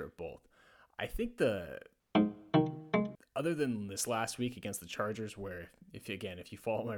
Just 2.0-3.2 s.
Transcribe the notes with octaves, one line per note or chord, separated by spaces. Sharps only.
G#2
D#3
G#3